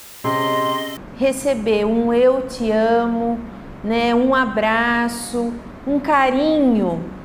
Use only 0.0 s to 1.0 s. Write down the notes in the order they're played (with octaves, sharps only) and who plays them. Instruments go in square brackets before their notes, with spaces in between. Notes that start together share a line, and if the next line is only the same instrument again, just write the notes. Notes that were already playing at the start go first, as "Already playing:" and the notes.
[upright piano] C3 [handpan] C#4 G#4 [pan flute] D#5 [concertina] C6